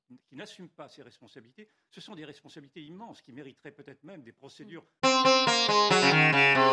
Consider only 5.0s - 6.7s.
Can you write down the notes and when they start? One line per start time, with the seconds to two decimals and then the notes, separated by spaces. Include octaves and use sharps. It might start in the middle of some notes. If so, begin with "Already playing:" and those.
5.03 C4
5.25 C4
5.47 A#3
5.69 G#3
5.90 F#3
6.02 C#3
6.11 D#3
6.33 C#3
6.55 C3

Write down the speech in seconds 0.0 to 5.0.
n'assume pas ses responsabilités. Ce sont des responsabilités immenses qui mériteraient peut-être même des procédures